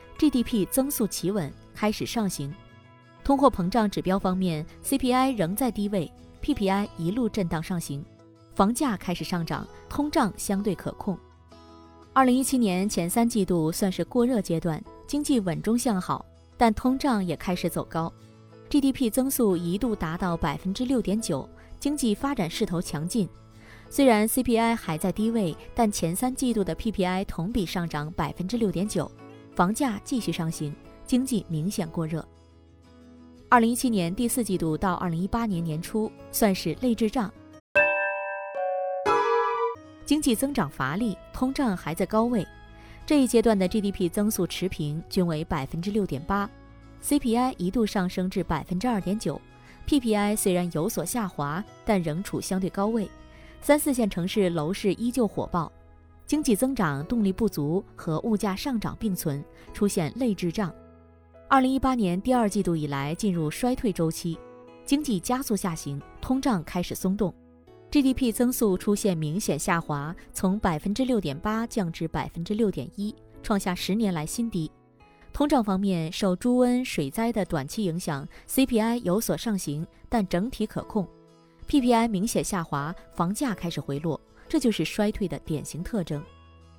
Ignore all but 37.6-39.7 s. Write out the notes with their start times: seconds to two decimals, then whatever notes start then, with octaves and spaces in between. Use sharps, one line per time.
37.76 D5 G5 A#5 B5 G6 A6 E7
38.55 C#5 F#5
39.06 G#4 A#4 G#5 B5 D6 E6 F#6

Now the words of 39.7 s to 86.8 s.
经济增长乏力，通胀还在高位。这一阶段的 GDP 增速持平，均为百分之六点八，CPI 一度上升至百分之二点九，PPI 虽然有所下滑，但仍处相对高位。三四线城市楼市依旧火爆，经济增长动力不足和物价上涨并存，出现类滞胀。二零一八年第二季度以来进入衰退周期。经济加速下行，通胀开始松动，GDP 增速出现明显下滑，从百分之六点八降至百分之六点一，创下十年来新低。通胀方面，受猪瘟、水灾的短期影响，CPI 有所上行，但整体可控；PPI 明显下滑，房价开始回落，这就是衰退的典型特征。